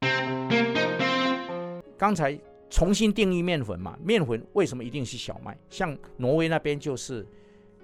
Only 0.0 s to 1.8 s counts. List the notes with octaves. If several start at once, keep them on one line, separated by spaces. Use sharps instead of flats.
C3 C4
C3
A#3 A#4
F3 D#4
C4 F4
F4
F3